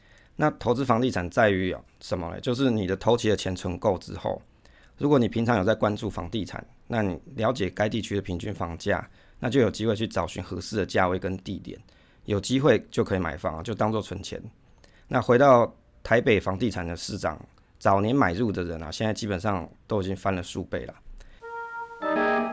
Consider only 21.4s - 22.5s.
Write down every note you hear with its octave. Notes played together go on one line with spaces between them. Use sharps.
A#4
G3 D#4 E5 A5
A#3 G4 G#4 D#5 E5